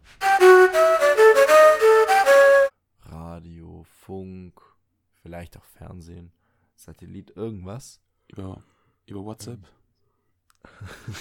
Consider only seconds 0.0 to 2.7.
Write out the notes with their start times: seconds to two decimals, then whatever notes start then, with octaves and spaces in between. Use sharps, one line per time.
0.23 G5
0.40 F#4
0.73 E5
1.01 D5
1.17 A4
1.35 C#5
1.48 D#5
1.81 A4
2.08 G5
2.26 C#5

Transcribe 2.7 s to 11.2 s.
Radio, Funk, vielleicht auch Fernsehen, Satellit, irgendwas. Über, über WhatsApp.